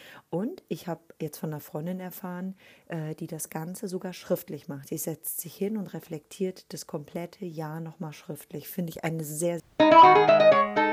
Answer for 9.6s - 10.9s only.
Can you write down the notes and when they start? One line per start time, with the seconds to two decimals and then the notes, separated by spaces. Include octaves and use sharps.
9.80 G#3 D#4
9.91 E4
10.03 D#3 F#4
10.15 G#4
10.28 G#3 E5
10.40 D#5
10.51 G#3 C#5
10.76 D#4 A4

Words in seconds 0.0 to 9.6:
Und ich habe jetzt von einer Freundin erfahren, äh, die das Ganze sogar schriftlich macht. Sie setzt sich hin und reflektiert das komplette Jahr nochmal schriftlich. Finde ich eine sehr,